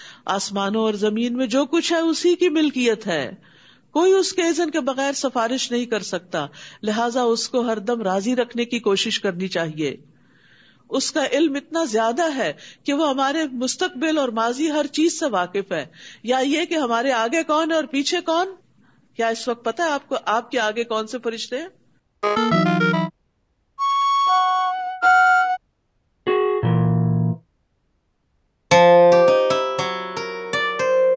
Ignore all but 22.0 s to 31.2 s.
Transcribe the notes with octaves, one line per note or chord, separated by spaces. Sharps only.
G#3
A#3 A4 F6
E3 F#3 D#4 E5
F4
A#4
E4
C#6
F#5
F#5 F6
F#4 G#4
A#2 E3
F3
G4
D#4
E4
F#3
A#4
D5
C5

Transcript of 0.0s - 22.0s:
آسمانوں اور زمین میں جو کچھ ہے، اسی کی ملکیت ہے۔ کوئی اس کے عزن کے بغیر سفارش نہیں کر سکتا، لہذا اس کو ہر دم راضی رکھنے کی کوشش کرنی چاہیے۔ اس کا علم اتنا زیادہ ہے کہ وہ ہمارے مستقبل اور ماضی ہر چیز سے واقف ہے۔ یا یہ کہ ہمارے آگے کون ہے اور پیچھے کون؟ کیا اس وقت پتا ہے آپ کو آپ کے آگے کون سے فرشتے ہیں؟